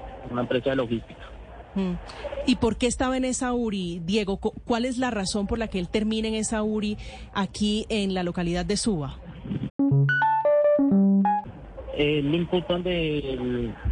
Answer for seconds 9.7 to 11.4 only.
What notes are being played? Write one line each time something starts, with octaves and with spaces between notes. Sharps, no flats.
C#4
C#3
F#6
A5
D5
D5
C#4
G3
G#5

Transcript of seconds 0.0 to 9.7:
una empresa de logística. Mm. ¿Y por qué estaba en esa URI, Diego? Cu- ¿Cuál es la razón por la que él termina en esa URI aquí en la localidad de Suba?